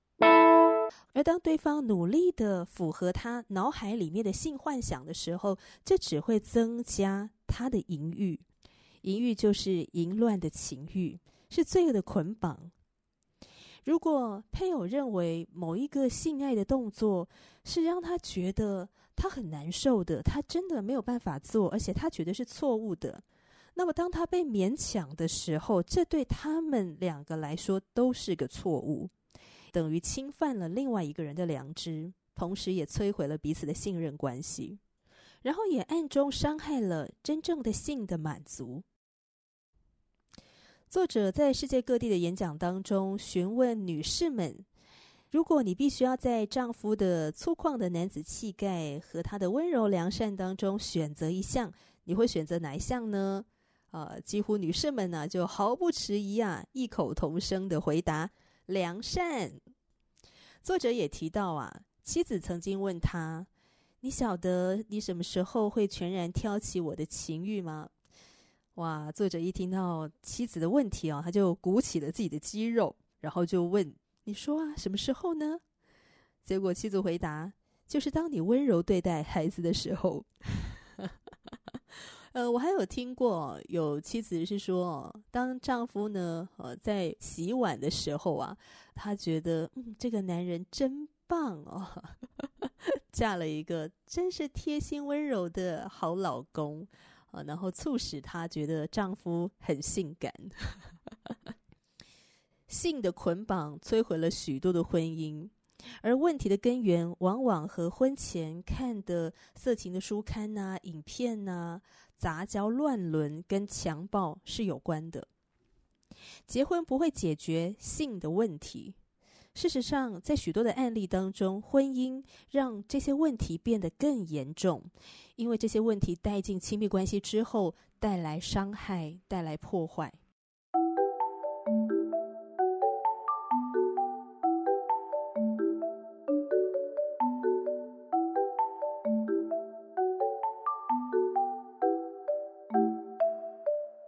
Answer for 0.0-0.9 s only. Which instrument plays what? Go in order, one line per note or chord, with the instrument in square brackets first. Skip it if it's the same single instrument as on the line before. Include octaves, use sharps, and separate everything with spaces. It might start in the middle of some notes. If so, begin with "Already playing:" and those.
[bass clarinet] E4 [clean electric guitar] A4 E5